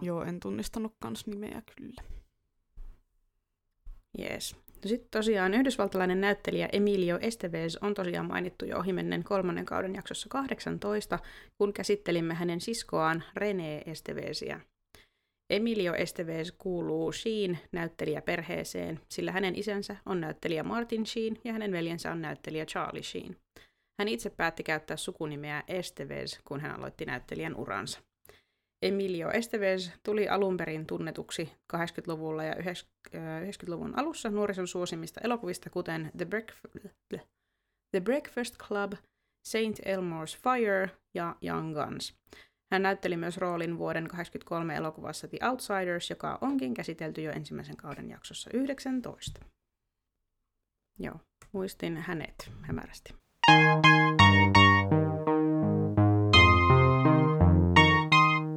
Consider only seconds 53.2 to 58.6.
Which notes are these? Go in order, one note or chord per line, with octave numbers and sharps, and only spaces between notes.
A#5
D#3 G#5 C6
D#3 G#5 C6
G2 A#5 C#6
G2 A#5 C#6
D#3
D#3
G#2
G#2
F2 C6 D#6
C3
D#3
F2
D#3 A#5 C#6
D#3 C6 D#6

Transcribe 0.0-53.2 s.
Joo, en tunnistanut kans nimeä kyllä. Jees. No sitten tosiaan yhdysvaltalainen näyttelijä Emilio Estevez on tosiaan mainittu jo ohimennen kolmannen kauden jaksossa 18, kun käsittelimme hänen siskoaan René Estevezia. Emilio Estevez kuuluu Sheen näyttelijäperheeseen, sillä hänen isänsä on näyttelijä Martin Sheen ja hänen veljensä on näyttelijä Charlie Sheen. Hän itse päätti käyttää sukunimeä Estevez, kun hän aloitti näyttelijän uransa. Emilio Estevez tuli alun perin tunnetuksi 80-luvulla ja 90-luvun alussa nuorison suosimista elokuvista, kuten The, Breakf- The Breakfast Club, Saint Elmo's Fire ja Young Guns. Hän näytteli myös roolin vuoden 1983 elokuvassa The Outsiders, joka onkin käsitelty jo ensimmäisen kauden jaksossa 19. Joo, muistin hänet hämärästi.